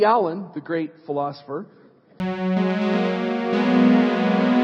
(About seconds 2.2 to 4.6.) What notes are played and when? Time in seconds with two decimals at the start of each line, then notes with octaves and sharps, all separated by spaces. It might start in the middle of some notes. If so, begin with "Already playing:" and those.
Already playing: F#3
2.56 G#3
2.69 F#3
2.81 G#3
2.92 F#3 A#3
3.04 F#3 A#3
3.53 G#3 B3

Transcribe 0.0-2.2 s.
Allen, the great philosopher,